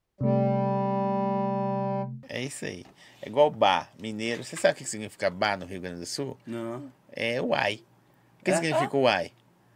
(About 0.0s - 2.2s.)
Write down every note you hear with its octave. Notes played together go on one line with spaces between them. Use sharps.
C3 G3 A3